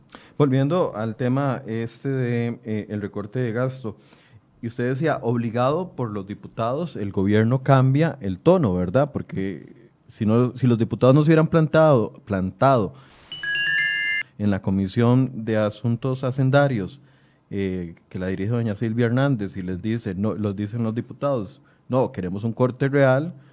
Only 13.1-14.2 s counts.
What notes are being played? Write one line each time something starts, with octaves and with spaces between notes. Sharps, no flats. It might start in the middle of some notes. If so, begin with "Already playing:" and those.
F#7
G#6
F7
A6
C7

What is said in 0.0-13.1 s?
Volviendo al tema este de eh, el recorte de gasto, y usted decía, obligado por los diputados, el gobierno cambia el tono, ¿verdad? Porque si, no, si los diputados no se hubieran plantado, plantado